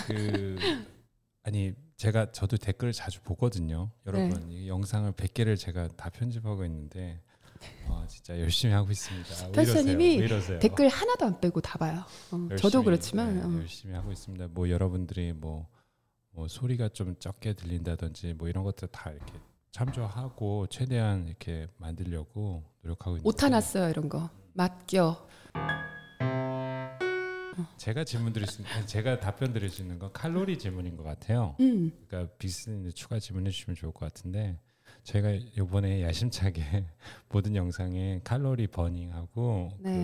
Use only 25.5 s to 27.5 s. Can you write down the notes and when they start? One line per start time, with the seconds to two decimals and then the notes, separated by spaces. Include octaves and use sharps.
25.55 D#1
25.69 G#6
26.20 C3
27.00 F#4